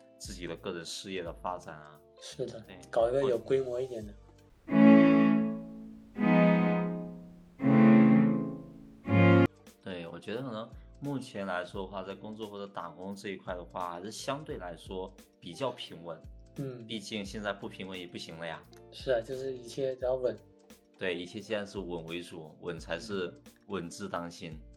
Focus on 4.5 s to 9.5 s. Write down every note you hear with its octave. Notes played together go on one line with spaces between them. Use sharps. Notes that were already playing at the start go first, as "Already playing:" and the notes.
E3 A3 C#4
F3 G#3 B3 D#4
C#3 E3 A3 C4
G#2 F3 A#3 C#4 F4